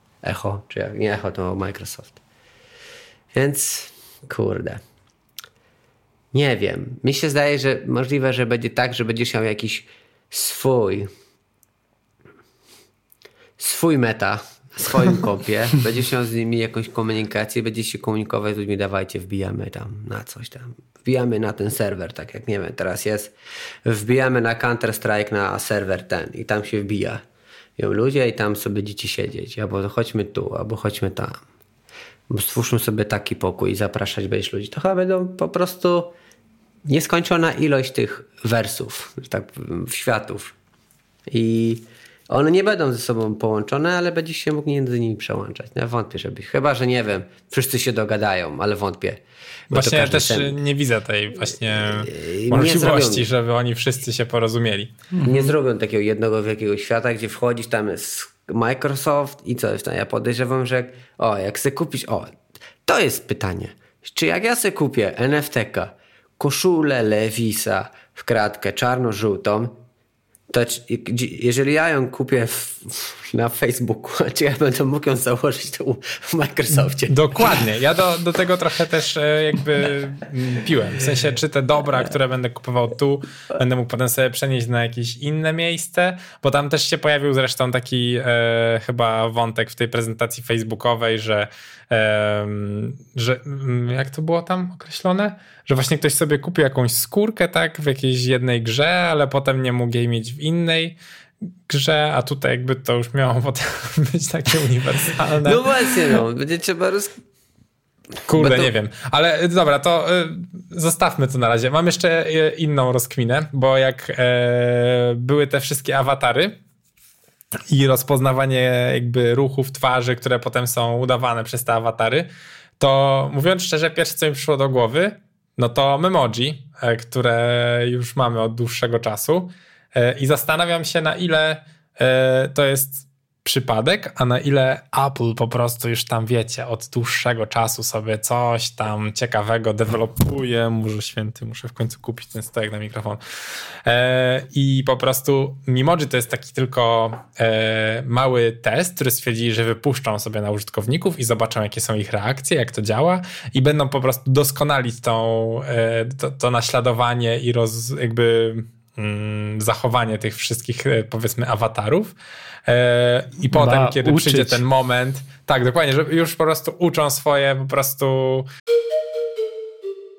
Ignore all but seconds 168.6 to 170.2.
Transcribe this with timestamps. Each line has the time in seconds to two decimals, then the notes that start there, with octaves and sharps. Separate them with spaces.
168.68 A#4
168.90 D#5
169.13 A#4
169.37 A4
169.83 G4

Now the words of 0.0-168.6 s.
Echo, czy jak nie Echo, to Microsoft. Więc kurde. Nie wiem. Mi się zdaje, że możliwe, że będzie tak, że będziesz miał jakiś swój swój meta w swoim kopie, będziesz miał z nimi jakąś komunikację, będziesz się komunikować z ludźmi, dawajcie, wbijamy tam na coś tam. Wbijamy na ten serwer, tak jak nie wiem, teraz jest. Wbijamy na Counter-Strike na serwer ten i tam się wbija. Ją ludzie i tam sobie dzieci siedzieć. Albo chodźmy tu, albo chodźmy tam. Stwórzmy sobie taki pokój i zapraszać będziesz ludzi. To chyba będą po prostu nieskończona ilość tych wersów, tak światów. I one nie będą ze sobą połączone, ale będzie się mógł między nimi przełączać. Ja wątpię, żeby. Chyba, że nie wiem, wszyscy się dogadają, ale wątpię. Właśnie ja też sen... nie widzę tej właśnie możliwości, zrobią... żeby oni wszyscy się porozumieli. Nie zrobią takiego jednego wielkiego świata, gdzie wchodzisz tam jest Microsoft i coś tam. Ja podejrzewam, że o, jak chcę kupić, o, to jest pytanie. Czy jak ja sobie kupię NFT-ka, koszulę Lewisa w kratkę czarno-żółtą, jeżeli ja ją kupię na Facebooku, czy ja będę mógł ją założyć w Microsoftie? Dokładnie. Ja do, do tego trochę też e, jakby mm, piłem. W sensie, czy te dobra, które będę kupował tu, będę mógł potem sobie przenieść na jakieś inne miejsce, bo tam też się pojawił zresztą taki e, chyba wątek w tej prezentacji facebookowej, że, e, że mm, jak to było tam określone? Że właśnie ktoś sobie kupił jakąś skórkę, tak, w jakiejś jednej grze, ale potem nie mógł jej mieć w innej grze, a tutaj jakby to już miało potem być takie uniwersalne. No właśnie, no, będzie trzeba roz... Kurde, to... nie wiem. Ale dobra, to y, zostawmy to na razie. Mam jeszcze y, inną rozkminę, bo jak y, były te wszystkie awatary i rozpoznawanie jakby ruchów twarzy, które potem są udawane przez te awatary, to mówiąc szczerze, pierwsze co mi przyszło do głowy, no to memoji, e, które już mamy od dłuższego czasu. E, I zastanawiam się, na ile e, to jest przypadek, a na ile Apple po prostu już tam wiecie, od dłuższego czasu sobie coś tam ciekawego dewelopuje. Może święty, muszę w końcu kupić ten stojak na mikrofon. I po prostu Mimoji to jest taki tylko mały test, który stwierdzili, że wypuszczą sobie na użytkowników i zobaczą, jakie są ich reakcje, jak to działa i będą po prostu doskonalić tą, to, to naśladowanie i roz, jakby zachowanie tych wszystkich, e, powiedzmy, awatarów. E, I potem, ba, kiedy uczyć. przyjdzie ten moment, tak, dokładnie, że już po prostu uczą swoje po prostu